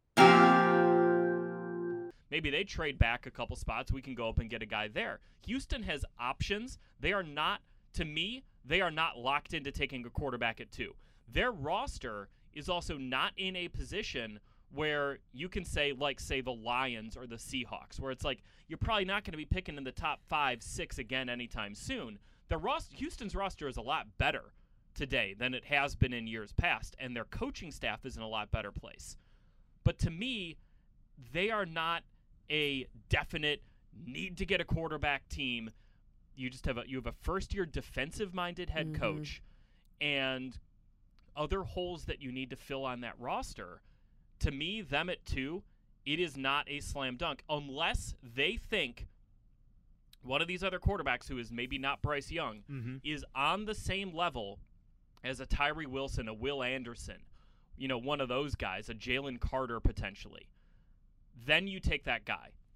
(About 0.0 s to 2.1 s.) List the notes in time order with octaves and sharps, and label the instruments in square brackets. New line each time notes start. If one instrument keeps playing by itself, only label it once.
[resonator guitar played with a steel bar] A#2 F3 C4 G4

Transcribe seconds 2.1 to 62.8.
Maybe they trade back a couple spots. We can go up and get a guy there. Houston has options. They are not, to me, they are not locked into taking a quarterback at two. Their roster is also not in a position where you can say like say the Lions or the Seahawks, where it's like you're probably not going to be picking in the top five, six again anytime soon. The roster, Houston's roster is a lot better today than it has been in years past, and their coaching staff is in a lot better place. But to me, they are not a definite need to get a quarterback team. You just have a you have a first year defensive minded head mm-hmm. coach and other holes that you need to fill on that roster to me, them at two, it is not a slam dunk unless they think one of these other quarterbacks who is maybe not Bryce Young mm-hmm. is on the same level as a Tyree Wilson, a Will Anderson, you know, one of those guys, a Jalen Carter potentially. Then you take that guy.